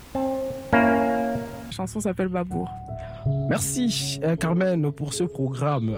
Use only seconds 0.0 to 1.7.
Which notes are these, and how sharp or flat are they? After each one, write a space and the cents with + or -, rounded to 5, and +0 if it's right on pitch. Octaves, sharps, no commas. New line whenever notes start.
C4 +25 A5 -10
A#3 +0 C#4 +0 E4 +0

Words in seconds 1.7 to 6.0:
chanson s'appelle Babour. Merci, euh, Carmen, pour ce programme